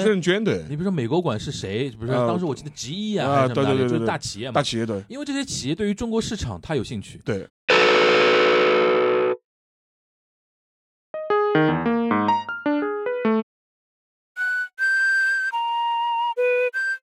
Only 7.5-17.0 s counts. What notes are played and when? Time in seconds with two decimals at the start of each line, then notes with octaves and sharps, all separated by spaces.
7.70 F#4 A4 B4
11.14 D#5
11.30 G#4
11.55 D#3
11.68 E2
11.86 A#3
12.11 G#2
12.28 A#5
12.49 F6
12.66 D4
12.82 G#4
13.06 B4
13.25 A3
14.38 F#6
14.79 G6
15.53 A#5
16.37 B4
16.74 G6